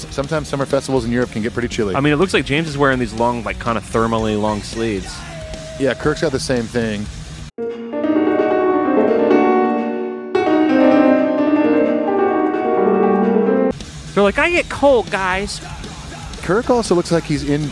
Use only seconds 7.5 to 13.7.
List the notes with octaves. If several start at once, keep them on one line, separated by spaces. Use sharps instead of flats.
A#3
D4
D#4
F#4
F#4
F#4
F#4
D#4
D4
C4
A3
A#3
D4
F#4
F#4
D#4
C4
D4
C4
D4
D#4
D4
A#3
C4
G4
F#4
D#4
F#4
A#3
G3
A3
F#4
G4
A#3
A3
C4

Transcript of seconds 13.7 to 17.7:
They're like, I get cold, guys. Kirk also looks like he's in